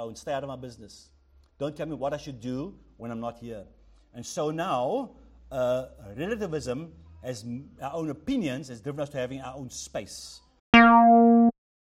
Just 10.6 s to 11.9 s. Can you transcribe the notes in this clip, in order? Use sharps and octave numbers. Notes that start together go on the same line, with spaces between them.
A#3